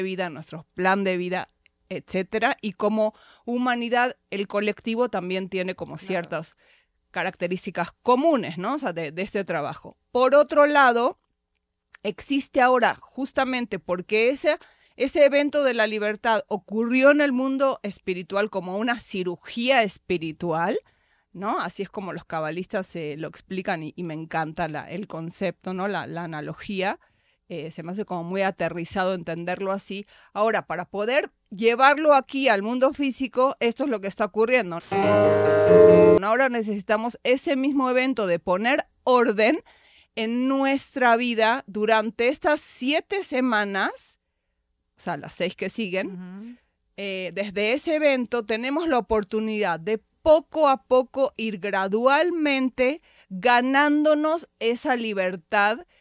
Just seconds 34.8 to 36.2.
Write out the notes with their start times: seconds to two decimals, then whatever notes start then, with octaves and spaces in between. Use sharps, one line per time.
34.91 G3
35.02 G#2 G#3
35.24 D#3
35.45 D#3
35.66 F2
35.88 F3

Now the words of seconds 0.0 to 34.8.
vida, a nuestro plan de vida, etcétera. Y como humanidad, el colectivo también tiene como ciertas características comunes, ¿no? O sea, de, de este trabajo. Por otro lado, existe ahora justamente porque ese ese evento de la libertad ocurrió en el mundo espiritual como una cirugía espiritual, ¿no? Así es como los cabalistas se lo explican y, me encanta el concepto, ¿no? La, analogía. Eh, se me hace como muy aterrizado entenderlo así. Ahora, para poder llevarlo aquí al mundo físico, esto es lo que está ocurriendo.